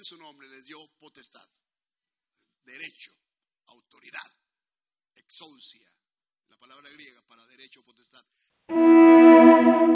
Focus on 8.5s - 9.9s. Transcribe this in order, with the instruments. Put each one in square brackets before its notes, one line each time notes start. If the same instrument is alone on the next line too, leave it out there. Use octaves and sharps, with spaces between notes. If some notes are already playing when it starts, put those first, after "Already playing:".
[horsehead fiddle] B3 E4